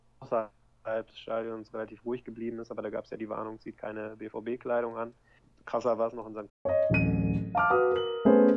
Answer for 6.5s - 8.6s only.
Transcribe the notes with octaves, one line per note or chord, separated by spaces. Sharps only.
C#5 D#5
D1 A1 D#7
F5 A5 D6 F6
F#4 B4 F5 D#6
A#4 F#7
A3 B3 C#4 G#4 B4 C5